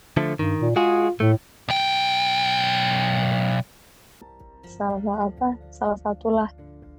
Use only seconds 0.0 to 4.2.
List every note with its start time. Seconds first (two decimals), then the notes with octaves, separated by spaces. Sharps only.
0.17 D3 F3 A3
0.39 G2 D#3
0.61 A#2
0.76 G#3 F4 F#4 G#4
1.20 A2 A3
1.69 B1 G5